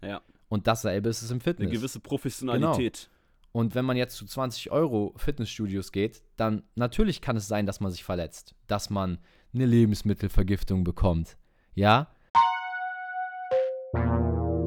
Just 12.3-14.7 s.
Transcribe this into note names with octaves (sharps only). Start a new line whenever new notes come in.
F#5 A#5 C6
C5
E2 A#2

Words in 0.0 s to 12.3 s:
Ja. Und dasselbe ist es im Fitness. Eine gewisse Professionalität. Genau. Und wenn man jetzt zu 20 Euro Fitnessstudios geht, dann natürlich kann es sein, dass man sich verletzt, dass man eine Lebensmittelvergiftung bekommt. Ja,